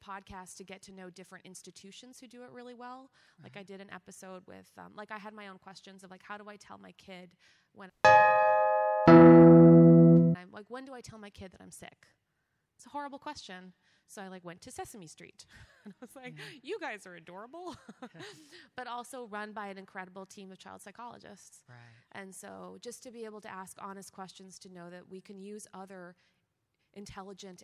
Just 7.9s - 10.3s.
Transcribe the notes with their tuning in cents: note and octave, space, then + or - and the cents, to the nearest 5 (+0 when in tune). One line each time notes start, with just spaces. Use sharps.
C5 +0 D#5 +0 G#5 +30
E3 +25 B3 +0 E5 +0